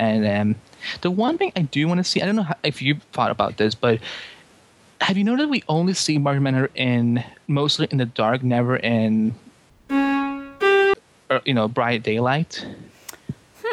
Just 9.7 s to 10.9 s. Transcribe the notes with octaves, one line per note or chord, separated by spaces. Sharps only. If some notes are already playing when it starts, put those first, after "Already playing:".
C#4
G4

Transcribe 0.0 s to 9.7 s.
And um, the one thing I do want to see, I don't know how, if you've thought about this, but have you noticed we only see Martian Manhunter in mostly in the dark, never in,